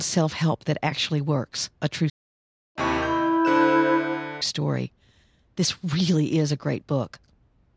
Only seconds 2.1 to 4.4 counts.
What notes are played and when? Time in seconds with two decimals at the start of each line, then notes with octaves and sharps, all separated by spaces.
2.78 D#2 C3 E4 D#5 C#6
3.02 E4 G6
3.45 D3 C5 F#6 E7